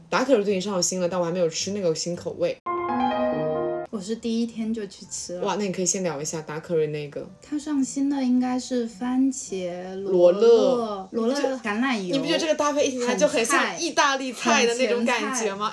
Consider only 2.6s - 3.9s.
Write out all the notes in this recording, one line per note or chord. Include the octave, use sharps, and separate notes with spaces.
F4 C6
C6
B3 G#5
G5
B3 D#5
D#3
F4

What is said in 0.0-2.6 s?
达可瑞最近上新了，但我还没有吃那个新口味。